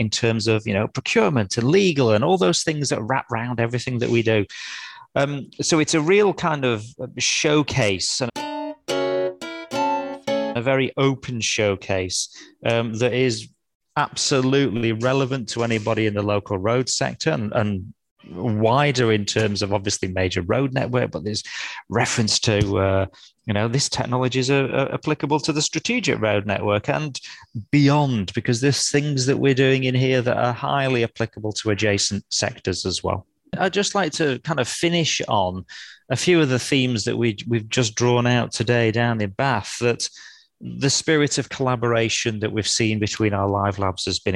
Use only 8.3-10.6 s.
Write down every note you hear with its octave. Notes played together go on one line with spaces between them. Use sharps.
D4 D#5 A#5
D#2 C#3 C#4 F#4 A#4 E5
E4 A#4
D2 C4 C#4 B4 E5 A5
D#3 A3 C#4 G#4 A4 C#5